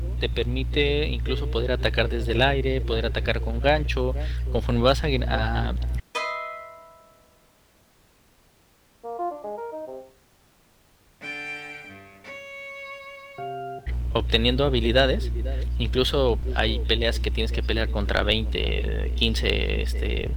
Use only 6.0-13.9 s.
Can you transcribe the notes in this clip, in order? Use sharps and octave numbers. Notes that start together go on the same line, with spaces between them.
B4 D#5 E5 C6
A#3
F4
D4
G#3
A#4
D#4
C3
D3 G5
G2
C#5
C3 G4 F5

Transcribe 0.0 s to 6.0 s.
te permite incluso poder atacar desde el aire, poder atacar con gancho, conforme vas a, a